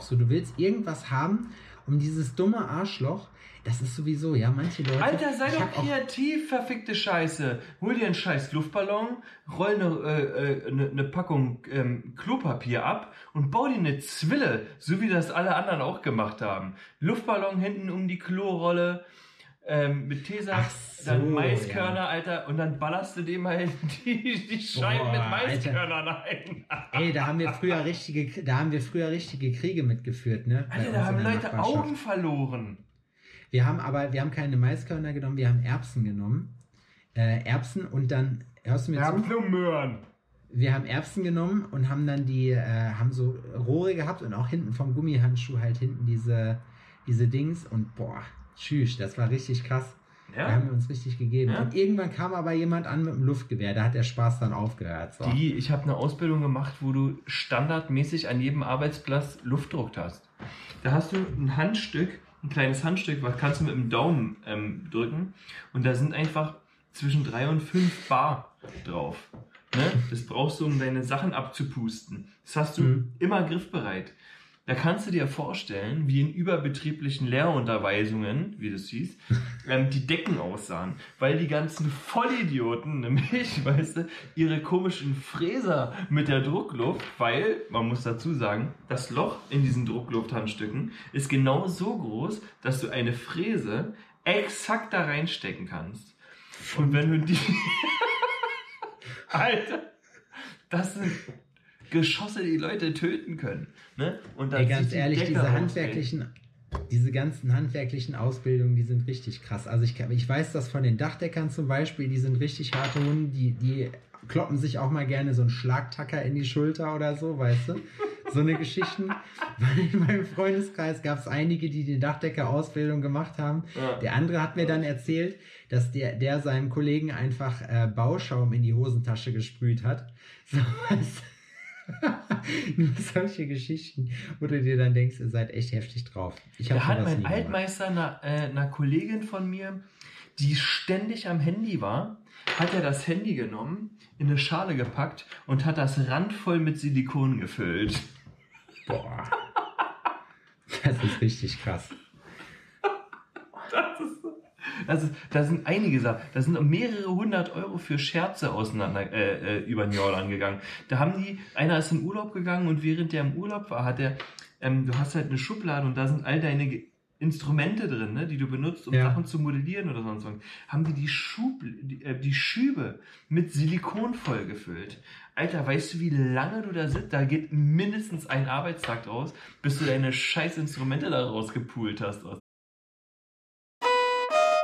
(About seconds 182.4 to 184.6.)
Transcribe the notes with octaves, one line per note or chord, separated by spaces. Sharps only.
B4
D#5 F5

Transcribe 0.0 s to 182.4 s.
So, du willst irgendwas haben, um dieses dumme Arschloch, das ist sowieso, ja, manche Leute. Alter, sei doch kreativ, verfickte Scheiße. Hol dir einen scheiß Luftballon, roll eine, äh, äh, eine, eine Packung ähm, Klopapier ab und bau dir eine Zwille, so wie das alle anderen auch gemacht haben. Luftballon hinten um die Klorolle, ähm, mit Tesa, Ach so, dann Maiskörner, Alter, und dann ballerst du dem mal die, die Scheiben Boah, mit Alter. Maiskörnern ein. Ey, da haben wir früher richtige, da haben wir früher richtige Kriege mitgeführt, ne? Alter, da haben Leute. Augen verloren. Wir haben aber, wir haben keine Maiskörner genommen, wir haben Erbsen genommen. Äh, Erbsen und dann, hörst du mir zu? nur Möhren. Wir haben Erbsen genommen und haben dann die, äh, haben so Rohre gehabt und auch hinten vom Gummihandschuh halt hinten diese, diese Dings und boah, tschüss, das war richtig krass. Da haben Ja? wir uns richtig gegeben. Ja. Und irgendwann kam aber jemand an mit dem Luftgewehr, da hat der Spaß dann aufgehört. So. Die, ich habe eine Ausbildung gemacht, wo du standardmäßig an jedem Arbeitsplatz Luftdruck hast. Da hast du ein Handstück, ein kleines Handstück, was kannst du mit dem Daumen ähm, drücken und da sind einfach zwischen drei und fünf Bar drauf. Ne? Das brauchst du, um deine Sachen abzupusten. Das hast du Mhm. immer griffbereit. Da kannst du dir vorstellen, wie in überbetrieblichen Lehrunterweisungen, wie das hieß, ähm, die Decken aussahen. Weil die ganzen Vollidioten, nämlich, weißt du, ihre komischen Fräser mit der Druckluft, weil, man muss dazu sagen, das Loch in diesen Drucklufthandstücken ist genau so groß, dass du eine Fräse exakt da reinstecken kannst. Und wenn du die... Alter, das sind Geschosse, die Leute töten können. Ne? Und dann Ey, ganz die ehrlich, Decke diese handwerklichen, diese ganzen handwerklichen Ausbildungen, die sind richtig krass. Also ich, ich weiß das von den Dachdeckern zum Beispiel, die sind richtig harte Hunde, die, die kloppen sich auch mal gerne so einen Schlagtacker in die Schulter oder so, weißt du? So eine Geschichten. Weil in meinem Freundeskreis gab es einige, die die Dachdecker-Ausbildung gemacht haben. Ja. Der andere hat mir dann erzählt, dass der, der seinem Kollegen einfach äh, Bauschaum in die Hosentasche gesprüht hat. So, weißt du? Nur solche Geschichten, wo du dir dann denkst, ihr seid echt heftig drauf. Ich Da hat mein. Altmeister einer, äh, einer Kollegin von mir, die ständig am Handy war, hat er das Handy genommen, in eine Schale gepackt und hat das randvoll mit Silikon gefüllt. Boah. Das ist richtig krass. Das ist, das ist, da sind einige Sachen, da sind mehrere hundert Euro für Scherze auseinander äh, äh, über den Jordan gegangen. Da haben die, einer ist in Urlaub gegangen und während der im Urlaub war, hat er, ähm, du hast halt eine Schublade und da sind all deine Instrumente drin, ne, die du benutzt, um Ja. Sachen zu modellieren oder sonst was. Haben die die, Schub, die, äh, die Schübe mit Silikon vollgefüllt. Alter, weißt du, wie lange du da sitzt? Da geht mindestens ein Arbeitstag draus, bis du deine scheiß Instrumente da rausgepult hast aus